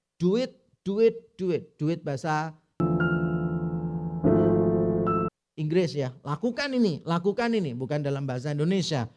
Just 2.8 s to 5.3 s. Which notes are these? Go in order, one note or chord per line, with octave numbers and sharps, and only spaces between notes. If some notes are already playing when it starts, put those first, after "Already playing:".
Already playing: E2 D3 F3 A3 E6
F6
G#1 G#2 F3 A3
E6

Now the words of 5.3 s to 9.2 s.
Inggris ya. Lakukan ini, lakukan ini. Bukan dalam bahasa Indonesia.